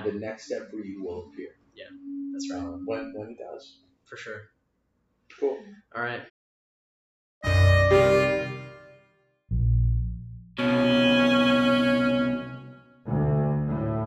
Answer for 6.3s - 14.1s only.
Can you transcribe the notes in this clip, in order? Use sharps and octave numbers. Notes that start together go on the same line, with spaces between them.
B1 F#2 D5 D#5
C3 D#3 G3 F4
A#1
C2 B2 C#4
D2
A2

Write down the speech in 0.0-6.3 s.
The next step for you will appear Yeah, That's right. um, when when it does. For sure. Cool. All right.